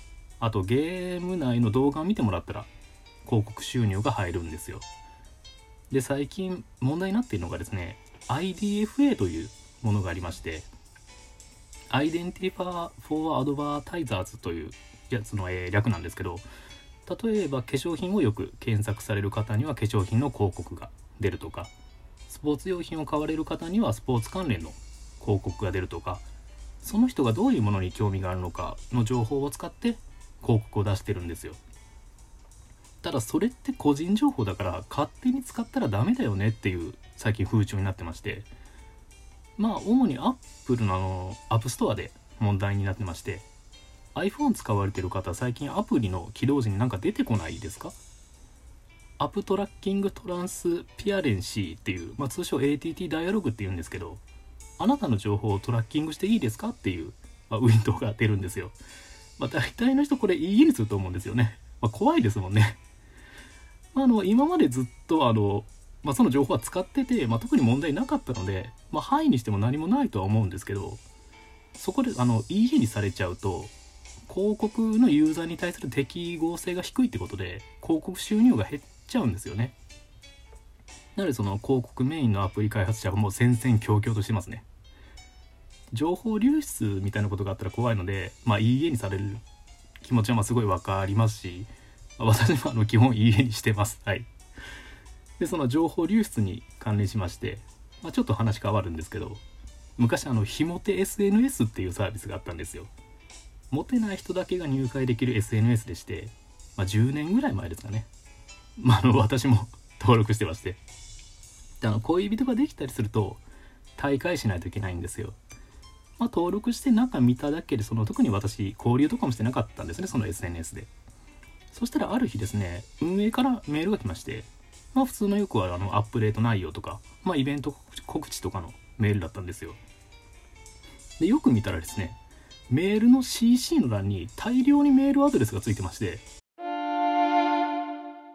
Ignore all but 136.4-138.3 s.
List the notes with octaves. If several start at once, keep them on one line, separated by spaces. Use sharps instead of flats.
D4 F4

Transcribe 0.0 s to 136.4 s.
あとゲーム内の動画を見てもらったら広告収入が入るんですよ。で最近問題になっているのがですね IDFA という ものがありまして Identifier for Advertisers という やつの、えー、略なんですけど例えば化粧品をよく検索される方には化粧品の広告が出るとかスポーツ用品を買われる方にはスポーツ関連の広告が出るとかその人がどういうものに興味があるのかの情報を使って広告を出してるんですよ。ただそれって個人情報だから勝手に使ったらダメだよねっていう最近風潮になってまして まあ主に Apple のあの App Store で問題になってまして iPhone 使われてる方最近アプリの起動時になんか出てこないですか？アップトラッキングトランスピアレンシーっていう、まあ、通称 ATT ダイアログっていうんですけど あなたの情報をトラッキングしていいですかっていう、まあ、ウィンドウが出るんですよ。まあ、大体の人これいいにすると思うんですよね。まあ、怖いですもんね。あ、の今までずっとあの、まあ、その情報は使ってて、まあ、特に問題なかったので、まあ、範囲にしても何もないとは思うんですけどそこであのいいにされちゃうと広告のユーザーに対する適合性が低いってことで広告収入が減っちゃうんですよね。なのでその広告メインのアプリ開発者はもう戦々恐々としてますね。情報流出みたいなことがあったら怖いので、まあ、いいえにされる気持ちはまあすごい分かりますし、私もあの基本いいえにしてます。はい。で、その情報流出に関連しまして、まあ、ちょっと話変わるんですけど、昔あの、ひもて SNS っていうサービスがあったんですよ。モテない人だけが入会できる SNS でして、まあ、10年ぐらい前ですかね。まあ、あの私も登録してましてであの恋人ができたりすると大会しないといけないんですよ。まあ、登録して中見ただけでその特に私交流とかもしてなかったんですねその SNS で。そしたらある日ですね運営からメールが来ましてまあ普通のよくはあのアップデート内容とか、まあ、イベント告知とかのメールだったんですよ。でよく見たらですね メールの CC の欄に大量にメールアドレスがついてまして